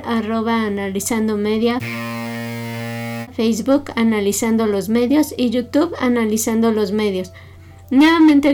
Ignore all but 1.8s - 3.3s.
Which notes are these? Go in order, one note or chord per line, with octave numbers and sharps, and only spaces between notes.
A#2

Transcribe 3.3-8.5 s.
Facebook analizando los medios y YouTube analizando los medios. Nuevamente